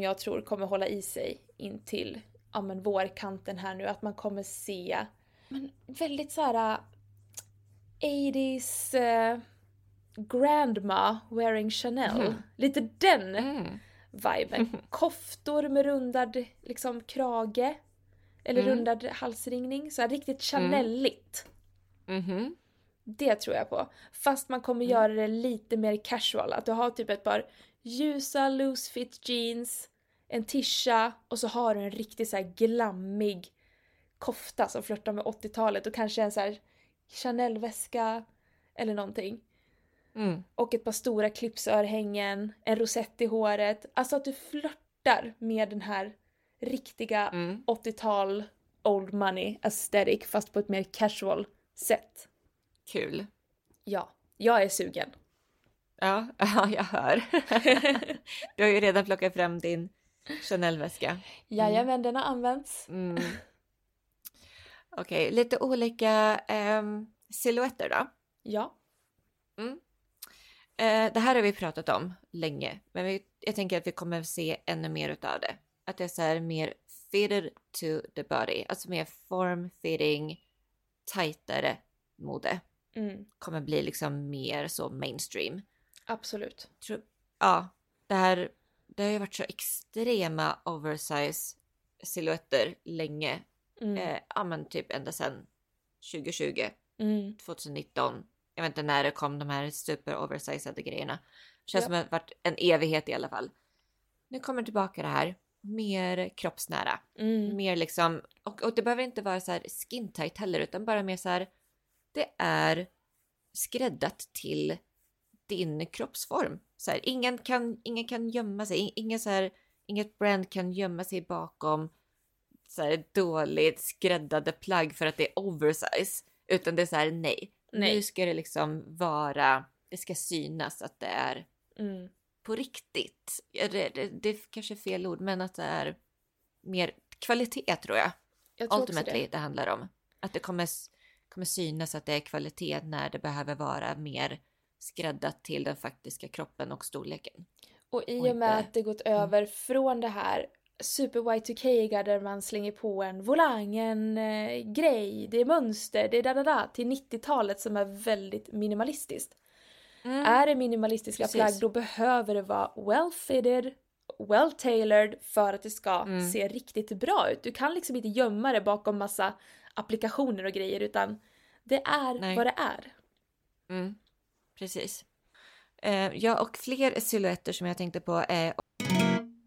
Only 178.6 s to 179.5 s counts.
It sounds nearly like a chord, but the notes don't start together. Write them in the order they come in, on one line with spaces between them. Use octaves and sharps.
B3 C#3 F#3 E4 A#3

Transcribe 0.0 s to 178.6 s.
jag tror kommer hålla i sig in till ja, men vårkanten här nu. Att man kommer se men väldigt så här äh, 80s eh, grandma wearing Chanel. Mhm. Lite den mm. viben. Koftor med rundad liksom krage. Eller Mm. rundad halsringning. Så här riktigt Chanelligt. mhm. Det tror jag på. Fast man kommer Mm. göra det lite mer casual. Att du har typ ett par ljusa loose fit jeans, en tisha och så har du en riktigt så här glammig kofta som flörtar med 80-talet och kanske en så här Chanel-väska eller någonting. Mm. Och ett par stora clipsörhängen, en rosett i håret. Alltså att du flörtar med den här riktiga Mm. 80-tal old money aesthetic fast på ett mer casual sätt. Kul. Ja, jag är sugen. Ja, ja, jag hör. du har ju redan plockat fram din Chanel-väska. Jajamän, den har använts. Mm. Okej, lite olika um, silhuetter då. Ja. Eh, det här har vi pratat om länge, men vi, jag tänker att vi kommer se ännu mer utav det. Att det är så här mer fitted to the body, alltså mer form-fitting, tajtare mode. Mm, Kommer bli liksom mer så mainstream. absolut. Tror, ja, det här, det har ju varit så extrema oversize silhuetter länge. Mm, Eh, ja men typ ända sedan 2020, mm, 2019. Jag vet inte när det kom de här super oversizade grejerna. Känns Ja. som det varit en evighet i alla fall. Nu kommer tillbaka det här. Mer kroppsnära. mm, Mer liksom, och, och det behöver inte vara så här skin tight heller utan bara mer så här. Det är skräddat till din kroppsform. Så här, ingen, kan, ingen kan gömma sig, in- ingen så här, inget brand kan gömma sig bakom så här dåligt skräddade plagg för att det är oversize. Utan det är så här, nej. Nej. Nu ska det liksom vara, det ska synas att det är mm. på riktigt. Det, det, det är kanske fel ord, men att det är mer kvalitet tror jag. Jag tror Ultimately det. det. handlar om. Att det kommer, kommer synas att det är kvalitet när det behöver vara mer skräddat till den faktiska kroppen och storleken. Och i Och och med inte- att det gått över från det här super Y2K där man slänger på en volang, en eh, grej, det är mönster, det är da da da till 90-talet som är väldigt minimalistiskt. Är det minimalistiska Precis. plagg då behöver det vara well fitted, well tailored för att det ska Mm. se riktigt bra ut. Du kan liksom inte gömma det bakom massa applikationer och grejer utan det är Nej. vad det är. Mm, precis. Eh, ja, och fler silhuetter som jag tänkte på är